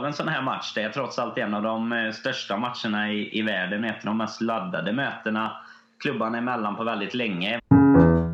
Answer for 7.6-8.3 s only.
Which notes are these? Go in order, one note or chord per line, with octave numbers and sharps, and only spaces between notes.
C#3
E2